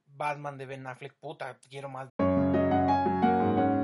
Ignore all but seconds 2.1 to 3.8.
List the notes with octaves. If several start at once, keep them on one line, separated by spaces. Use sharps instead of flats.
F#2 C#5
C#3
F#3 D#5
F#2 F#5
C#4 G#5
F#3
A#3 F#5
G#2
C#4 F#5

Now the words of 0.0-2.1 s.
Batman de Ben Affleck, puta, quiero más